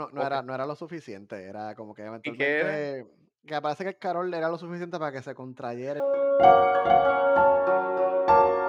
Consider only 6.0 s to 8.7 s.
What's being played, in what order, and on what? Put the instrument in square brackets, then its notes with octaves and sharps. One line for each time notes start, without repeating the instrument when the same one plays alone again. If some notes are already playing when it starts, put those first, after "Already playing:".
Already playing: [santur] C#4
C#5
[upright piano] F5
[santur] A#3 [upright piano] F#5
[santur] C#5
[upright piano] F5
F#5
[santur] C#4
[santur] C#4 [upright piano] A5
[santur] F#3
F#3
[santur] A#3 [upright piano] A5